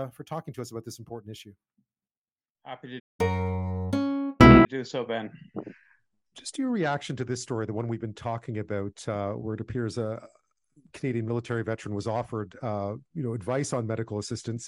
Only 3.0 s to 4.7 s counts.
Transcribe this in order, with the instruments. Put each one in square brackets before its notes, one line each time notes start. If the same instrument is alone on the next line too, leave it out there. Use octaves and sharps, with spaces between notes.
[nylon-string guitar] F#2 A#4
C#4
[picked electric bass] C2 B2 [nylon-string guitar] E3 G#3 [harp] E4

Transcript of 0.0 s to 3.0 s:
uh, for talking to us about this important issue. Happy to